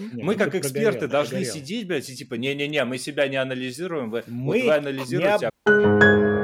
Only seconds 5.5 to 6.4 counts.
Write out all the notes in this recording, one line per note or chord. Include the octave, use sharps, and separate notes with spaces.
G#3 F#6
G#2
G#2 G#6